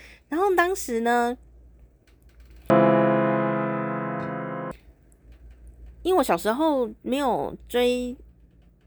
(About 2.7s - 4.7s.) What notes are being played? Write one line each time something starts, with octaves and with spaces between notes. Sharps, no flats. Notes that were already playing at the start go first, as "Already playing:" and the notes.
Already playing: C#3 E3 G#3 C4 F4